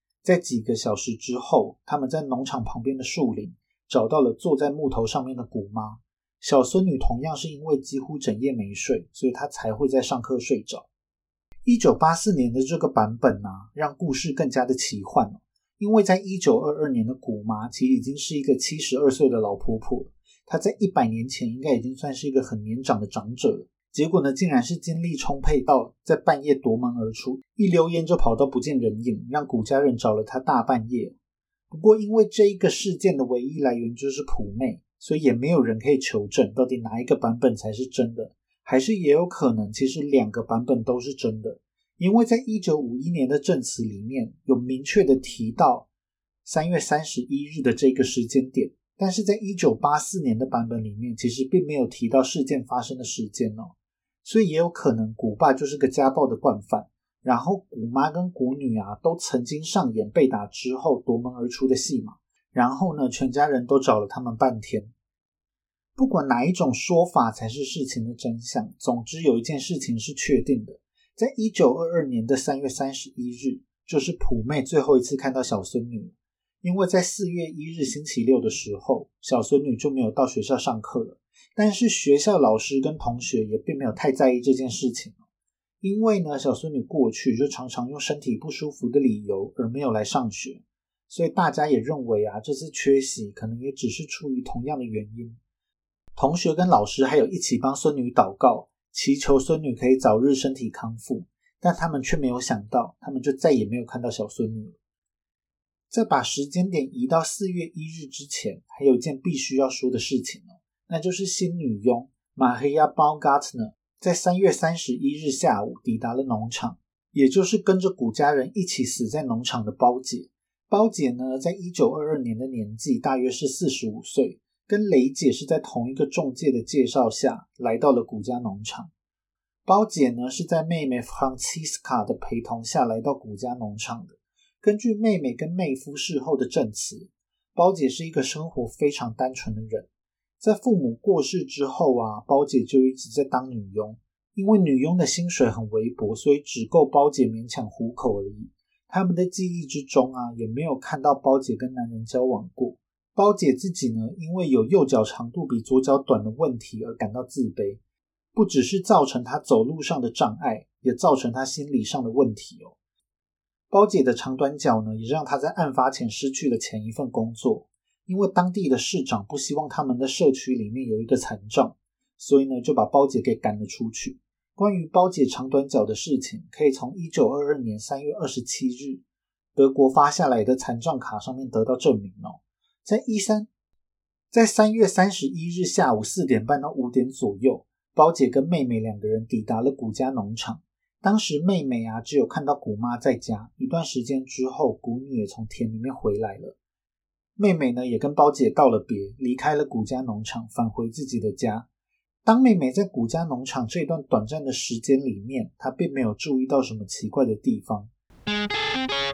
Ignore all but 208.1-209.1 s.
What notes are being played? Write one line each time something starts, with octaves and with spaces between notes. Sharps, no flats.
G#3
G#4 A4
C4
G#4 C#5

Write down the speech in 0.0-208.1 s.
在几个小时之后，他们在农场旁边的树林找到了坐在木头上面的古妈。小孙女同样是因为几乎整夜没睡，所以她才会在上课睡着。一九八四年的这个版本呢，让故事更加的奇幻了。因为在一九二二年的古妈其实已经是一个七十二岁的老婆婆了，她在一百年前应该已经算是一个很年长的长者了。结果呢，竟然是精力充沛到在半夜夺门而出，一溜烟就跑到不见人影，让古家人找了她大半夜。不过因为这一个事件的唯一来源就是普妹。所以也没有人可以求证到底哪一个版本才是真的，还是也有可能其实两个版本都是真的，因为在一九五一年的证词里面有明确的提到三月三十一日的这个时间点，但是在一九八四年的版本里面其实并没有提到事件发生的时间哦，所以也有可能古爸就是个家暴的惯犯，然后古妈跟古女啊都曾经上演被打之后夺门而出的戏码。然后呢，全家人都找了他们半天。不管哪一种说法才是事情的真相，总之有一件事情是确定的：在一九二二年的三月三十一日，就是普妹最后一次看到小孙女。因为在四月一日星期六的时候，小孙女就没有到学校上课了。但是学校老师跟同学也并没有太在意这件事情因为呢，小孙女过去就常常用身体不舒服的理由而没有来上学。所以大家也认为啊，这次缺席可能也只是出于同样的原因。同学跟老师还有一起帮孙女祷告，祈求孙女可以早日身体康复。但他们却没有想到，他们就再也没有看到小孙女了。在把时间点移到四月一日之前，还有一件必须要说的事情哦，那就是新女佣马黑亚包加特呢，在三月三十一日下午抵达了农场，也就是跟着古家人一起死在农场的包姐。包姐呢，在一九二二年的年纪大约是四十五岁，跟雷姐是在同一个中介的介绍下来到了古家农场。包姐呢是在妹妹 Francisca 的陪同下来到古家农场的。根据妹妹跟妹夫事后的证词，包姐是一个生活非常单纯的人。在父母过世之后啊，包姐就一直在当女佣，因为女佣的薪水很微薄，所以只够包姐勉强糊口而已。他们的记忆之中啊，也没有看到包姐跟男人交往过。包姐自己呢，因为有右脚长度比左脚短的问题而感到自卑，不只是造成她走路上的障碍，也造成她心理上的问题哦。包姐的长短脚呢，也让她在案发前失去了前一份工作，因为当地的市长不希望他们的社区里面有一个残障，所以呢，就把包姐给赶了出去。关于包姐长短脚的事情，可以从一九二二年三月二十七日德国发下来的残障卡上面得到证明哦。在一三，在三月三十一日下午四点半到五点左右，包姐跟妹妹两个人抵达了古家农场。当时妹妹啊只有看到古妈在家，一段时间之后，古女也从田里面回来了。妹妹呢也跟包姐道了别，离开了古家农场，返回自己的家。当妹妹在古家农场这段短暂的时间里面，她并没有注意到什么奇怪的地方，